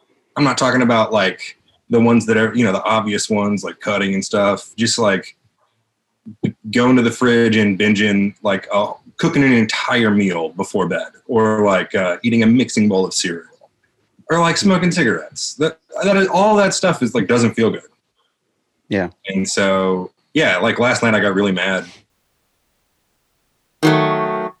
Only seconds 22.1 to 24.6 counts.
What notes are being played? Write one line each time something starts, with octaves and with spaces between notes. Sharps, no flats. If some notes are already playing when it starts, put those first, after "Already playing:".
D#3 F#3 A3